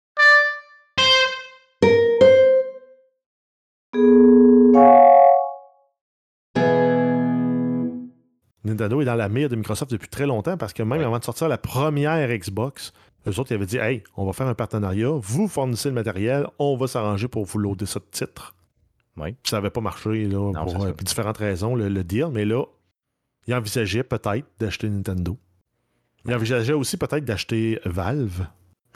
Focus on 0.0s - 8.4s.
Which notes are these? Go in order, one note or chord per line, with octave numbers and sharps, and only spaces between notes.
D5
C5
A#4
C5
B3 G#4 A4
C#5 F5 F#5 G#5 C#6
B2 E3 B3 E4 G#4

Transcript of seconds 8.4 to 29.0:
Nintendo est dans la mire de Microsoft depuis très longtemps parce que même Ouais. avant de sortir la première Xbox, eux autres, ils avaient dit Hey, on va faire un partenariat, vous fournissez le matériel, on va s'arranger pour vous loader ça de titres. Oui. Puis ça n'avait pas marché là, c'est pour ça. euh, différentes raisons, le, le deal, mais là, ils envisageaient peut-être d'acheter Nintendo. Ils envisageaient aussi peut-être d'acheter Valve.